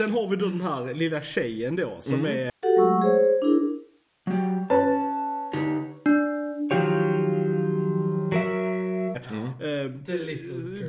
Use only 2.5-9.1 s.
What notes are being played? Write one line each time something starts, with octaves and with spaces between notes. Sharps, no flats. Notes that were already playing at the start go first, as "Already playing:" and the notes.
F#4 G4 A4 F#5
F#3 G#3 A3 F#5 C#6 E6
G#4 C5 C#5
D4 E4 G#4 A#4
F#3 G4
C#4 B4 A5
D3 D#4 G4
D4
D#3 F3 F#3 F4 G4 C#5
F#3 A#4 E5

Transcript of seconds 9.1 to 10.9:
Eh, The little girl.